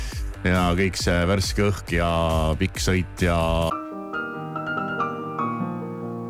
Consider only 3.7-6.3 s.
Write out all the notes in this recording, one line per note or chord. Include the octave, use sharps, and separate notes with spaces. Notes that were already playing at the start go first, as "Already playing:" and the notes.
D#4 D6 E6
G3
A#3 D#6 F6
D#3
D#4 E6
F6
G3 E6
F6
A#3 D6 E6
D#3
A#2 C#6 D#6
F3
A#3
A#2